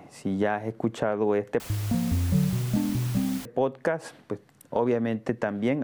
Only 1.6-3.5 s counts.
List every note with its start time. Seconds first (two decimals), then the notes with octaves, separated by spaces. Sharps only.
1.70 G#2
1.91 F3 A#3
2.11 F2
2.32 D3 F#3
2.53 B2
2.73 G#3 B3 D4
2.95 B2
3.15 G3 C4